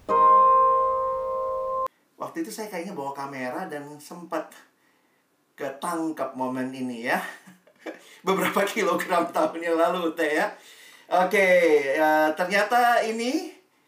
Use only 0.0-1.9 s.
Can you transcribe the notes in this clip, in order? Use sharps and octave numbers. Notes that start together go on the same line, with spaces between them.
A#4 C5 D#5